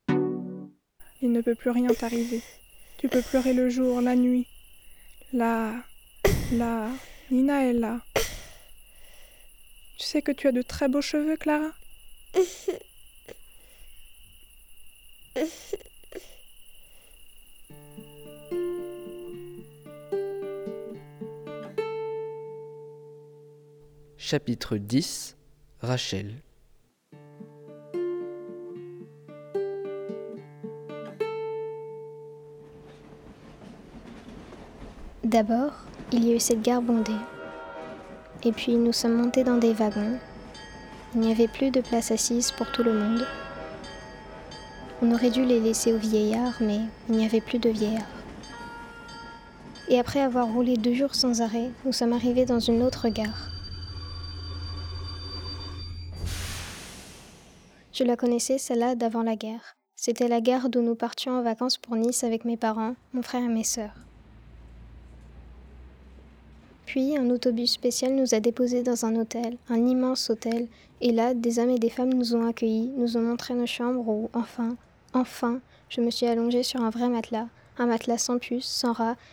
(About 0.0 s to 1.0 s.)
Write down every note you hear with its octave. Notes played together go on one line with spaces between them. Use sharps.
D3 F#3 B3 D4 F#4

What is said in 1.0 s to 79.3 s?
il ne peut plus rien t'arriver. Tu peux pleurer le jour, la nuit. Là, là, Nina est là. Tu sais que tu as de très beaux cheveux, Clara? Chapitre 10 Rachel D'abord, il y a eu cette gare bondée. Et puis nous sommes montés dans des wagons. Il n'y avait plus de place assise pour tout le monde. On aurait dû les laisser aux vieillards, mais il n'y avait plus de vieillards. Et après avoir roulé deux jours sans arrêt, nous sommes arrivés dans une autre gare. Je la connaissais, celle-là, d'avant la guerre. C'était la gare d'où nous partions en vacances pour Nice avec mes parents, mon frère et mes sœurs. Puis un autobus spécial nous a déposés dans un hôtel, un immense hôtel, et là, des hommes et des femmes nous ont accueillis, nous ont montré nos chambres où, enfin, enfin, je me suis allongée sur un vrai matelas, un matelas sans puce, sans rat,